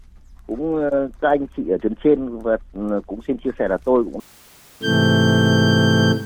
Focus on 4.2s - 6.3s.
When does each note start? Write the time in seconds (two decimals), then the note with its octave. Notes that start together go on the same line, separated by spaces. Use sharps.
4.83 G#2 C3 E3 A3 G6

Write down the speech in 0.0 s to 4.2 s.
cũng các anh chị ở tuyến trên và ừ, cũng xin chia sẻ là tôi cũng